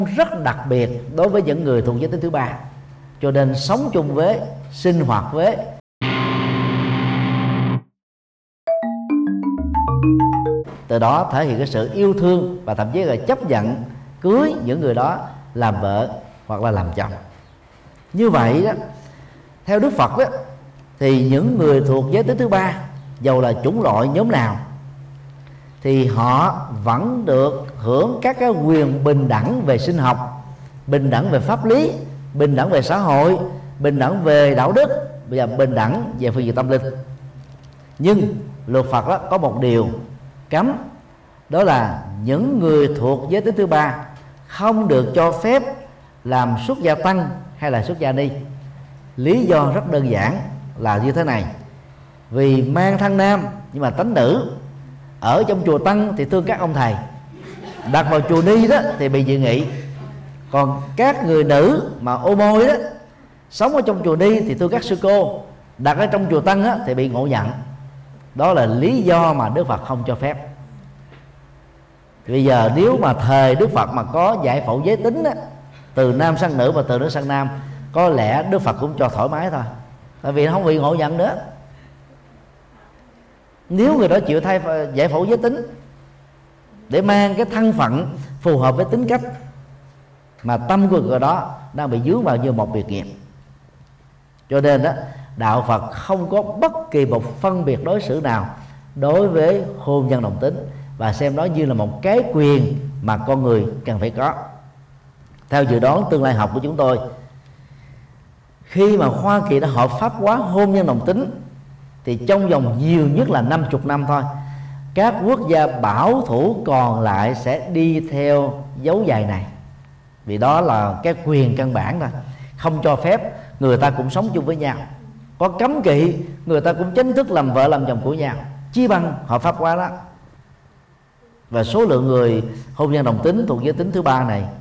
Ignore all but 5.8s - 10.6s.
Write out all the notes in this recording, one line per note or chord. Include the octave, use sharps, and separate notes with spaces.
B1 C3
E5
A#3
D4
G3
C#4
D2
A5
C3
D#4
A5
G#5
A#4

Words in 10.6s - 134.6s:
từ đó thể hiện cái sự yêu thương và thậm chí là chấp nhận cưới những người đó làm vợ hoặc là làm chồng. Như vậy đó, theo đức phật đó, thì những người thuộc giới tính thứ ba, dầu là chủng loại nhóm nào, thì họ vẫn được hưởng các cái quyền bình đẳng về sinh học bình đẳng về pháp lý, bình đẳng về xã hội, bình đẳng về đạo đức. Và bình đẳng về phương diện tâm linh. Nhưng luật phật đó có một điều cấm, đó là những người thuộc giới tính thứ ba không được cho phép làm xuất gia tăng hay là xuất gia ni. Lý do rất đơn giản là như thế này. Vì mang thân nam nhưng mà tánh nữ ở trong chùa tăng thì thương các ông thầy, đặt vào chùa ni đó thì bị dị nghị còn các người nữ mà ô môi đó sống ở trong chùa đi thì thương các sư cô đặt ở trong chùa tăng á, thì bị ngộ nhận. Đó là lý do mà đức phật không cho phép. Bây giờ nếu mà thời đức phật mà có giải phẫu giới tính á, từ nam sang nữ và từ nữ sang nam có lẽ đức phật cũng cho thoải mái thôi. Tại vì nó không bị ngộ nhận nữa. Nếu người đó chịu thay giải phẫu giới tính để mang cái thân phận phù hợp với tính cách mà tâm của người đó đang bị dướng vào như một việc nghiệp. Cho nên đó, đạo phật không có bất kỳ một phân biệt đối xử nào đối với hôn nhân đồng tính và xem đó như là một cái quyền mà con người cần phải có. Theo dự đoán tương lai học của chúng tôi, khi mà Hoa Kỳ đã hợp pháp hóa hôn nhân đồng tính, thì trong vòng nhiều nhất là 50 năm thôi, các quốc gia bảo thủ còn lại sẽ đi theo dấu dài này vì đó là cái quyền căn bản thôi. Không cho phép người ta cũng sống chung với nhau. Có cấm kỵ, người ta cũng chính thức làm vợ làm chồng của nhau. Chi bằng hợp pháp hóa đó. Và số lượng người hôn nhân đồng tính thuộc giới tính thứ ba này